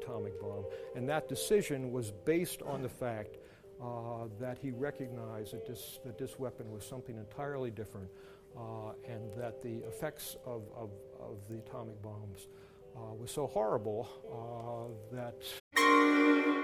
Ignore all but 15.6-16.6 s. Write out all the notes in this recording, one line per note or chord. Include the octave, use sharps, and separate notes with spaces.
G#3 C4 D4 F#4 A#4 C6 C#6 A#6